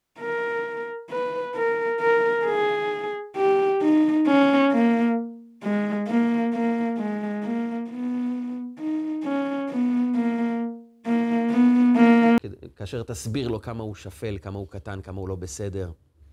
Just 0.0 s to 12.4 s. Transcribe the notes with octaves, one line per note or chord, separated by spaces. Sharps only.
A#4
B4
A#4
A#4
G#4
G4
D#4
C#4
A#3
G#3
A#3
A#3
G#3
A#3
B3
D#4
C#4
B3
A#3
A#3
B3
A#3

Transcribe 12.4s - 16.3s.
כאשר תסביר לו כמה הוא שפל, כמה הוא קטן, כמה הוא לא בסדר.